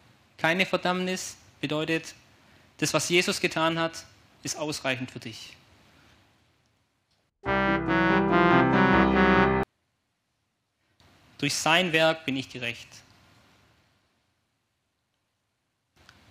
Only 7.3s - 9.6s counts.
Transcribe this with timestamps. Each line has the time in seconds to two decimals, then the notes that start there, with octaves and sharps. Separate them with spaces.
7.46 C2 G3
7.67 E3
7.88 E3 F#3
8.10 G3
8.30 E3 F3
8.51 C3
8.73 F#3 G3
8.93 C2
9.14 F#3 G3
9.35 C3